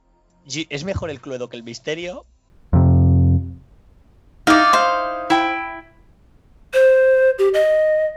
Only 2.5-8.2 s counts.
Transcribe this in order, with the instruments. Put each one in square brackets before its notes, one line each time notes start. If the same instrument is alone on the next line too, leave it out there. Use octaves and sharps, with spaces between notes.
[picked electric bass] F2 C3
[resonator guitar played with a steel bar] D#4 E4 [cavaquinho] D5 F5
[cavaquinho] C5 F5
[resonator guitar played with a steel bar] E4 G5
[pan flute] C5
G4
D#5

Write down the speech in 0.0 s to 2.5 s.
es mejor el cluedo que el misterio,